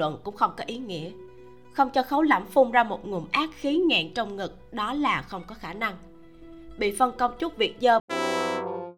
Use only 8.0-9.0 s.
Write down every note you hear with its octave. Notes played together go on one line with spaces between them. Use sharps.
G2 F#3 C4 E4
F3